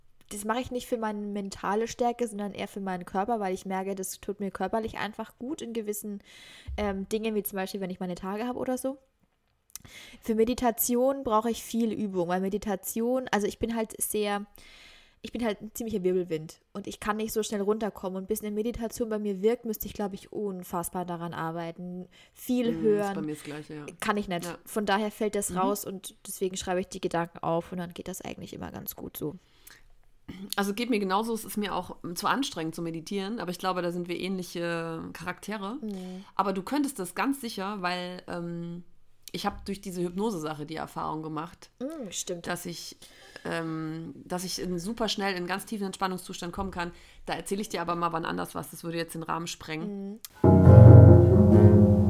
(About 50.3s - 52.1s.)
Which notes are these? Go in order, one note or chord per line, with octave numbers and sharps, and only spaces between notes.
F#2 D#3
F#1 A#2
F#2 D#3
A#1
G#2 F#3
A#1 G#2
G#2 F#3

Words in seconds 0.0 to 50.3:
das mache ich nicht für meine mentale Stärke, sondern eher für meinen Körper, weil ich merke, das tut mir körperlich einfach gut in gewissen ähm, Dingen, wie zum Beispiel, wenn ich meine Tage habe oder so. Für Meditation brauche ich viel Übung, weil Meditation, also ich bin halt sehr, ich bin halt ein ziemlicher Wirbelwind und ich kann nicht so schnell runterkommen. Und bis eine Meditation bei mir wirkt, müsste ich, glaube ich, unfassbar daran arbeiten. Viel Mm, hören. Ist bei mir das Gleiche, ja. Kann ich nicht. Ja. Von daher fällt das raus und deswegen schreibe ich die Gedanken auf und dann geht das eigentlich immer ganz gut so. Also geht mir genauso, es ist mir auch zu anstrengend zu meditieren, aber ich glaube, da sind wir ähnliche Charaktere. Aber du könntest das ganz sicher, weil ähm, ich habe durch diese Hypnose-Sache die Erfahrung gemacht, Mm, stimmt. dass ich, ähm, dass ich in super schnell in einen ganz tiefen Entspannungszustand kommen kann. Da erzähle ich dir aber mal wann anders was. Das würde jetzt den Rahmen sprengen.